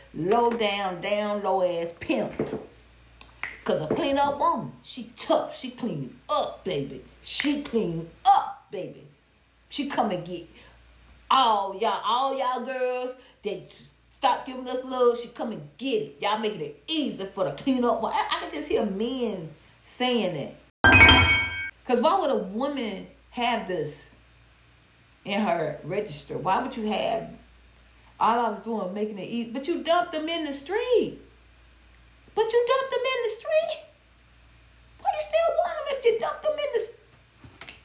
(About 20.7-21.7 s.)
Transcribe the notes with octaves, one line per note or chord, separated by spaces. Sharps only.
G6
D#7
C#7
G7